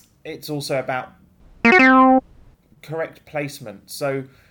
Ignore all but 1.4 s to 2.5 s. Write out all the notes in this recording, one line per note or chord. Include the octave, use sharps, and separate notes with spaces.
A#3
F#4
C4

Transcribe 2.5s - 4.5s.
correct placement. So,